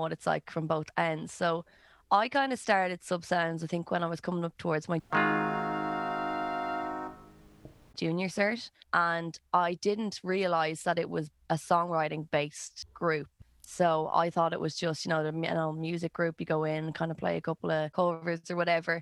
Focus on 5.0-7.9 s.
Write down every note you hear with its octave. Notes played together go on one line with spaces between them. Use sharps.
D#3 G#3 C4 D#4 F4 F#4 F5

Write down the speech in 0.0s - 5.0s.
what it's like from both ends. So I kind of started Sub Sounds, I think, when I was coming up towards my